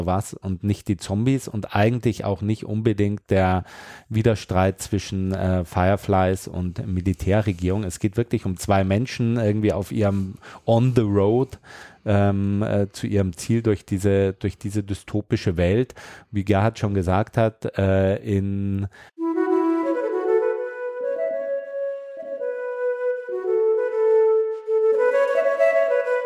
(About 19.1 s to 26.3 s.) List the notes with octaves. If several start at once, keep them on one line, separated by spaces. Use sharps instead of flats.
E4
F#4
E4
C#5
B4
A4
F#4
A4
B4
B4
C#5
E5
C#5
C#5
E5
C#5
B4
B4
F#4
A4
B4
A4
A4
A4
C#5
B4
C#5
C#5
E5
C#5
E5
C#5
B4
B4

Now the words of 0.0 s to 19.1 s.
of Us und nicht die Zombies und eigentlich auch nicht unbedingt der Widerstreit zwischen äh, Fireflies und Militärregierung. Es geht wirklich um zwei Menschen irgendwie auf ihrem On the Road ähm, äh, zu ihrem Ziel durch diese durch diese dystopische Welt. Wie Gerhard schon gesagt hat, äh, in